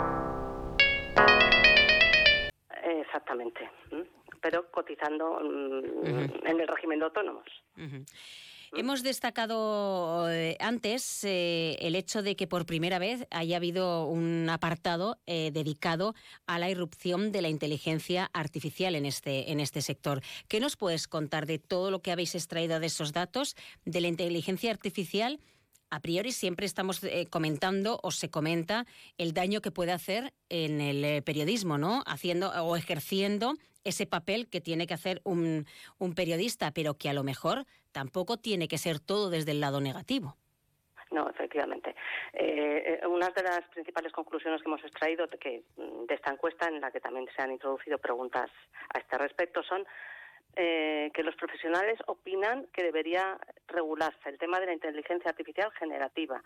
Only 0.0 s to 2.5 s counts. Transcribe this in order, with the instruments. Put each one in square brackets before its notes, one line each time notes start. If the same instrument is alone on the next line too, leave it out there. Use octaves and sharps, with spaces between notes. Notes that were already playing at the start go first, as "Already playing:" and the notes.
Already playing: [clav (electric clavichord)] C2 C3 E3
C#5
C#2 B2 G#3
D#5
E5
E5
D#5
D5
D#5
E5
D#5
D5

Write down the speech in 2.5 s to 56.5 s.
Exactamente pero cotizando mm, en el régimen de autónomos. Hemos destacado eh, antes eh, el hecho de que por primera vez haya habido un apartado eh, dedicado a la irrupción de la inteligencia artificial en este, en este sector. ¿Qué nos puedes contar de todo lo que habéis extraído de esos datos de la inteligencia artificial? a priori siempre estamos eh, comentando o se comenta el daño que puede hacer en el periodismo, ¿no? Haciendo o ejerciendo ese papel que tiene que hacer un, periodista, pero que a lo mejor tampoco tiene que ser todo desde el lado negativo. No, efectivamente. Eh, una de las principales conclusiones que hemos extraído de, de esta encuesta, en la que también se han introducido preguntas a este respecto, son eh, que los profesionales opinan que debería regularse el tema de la inteligencia artificial generativa,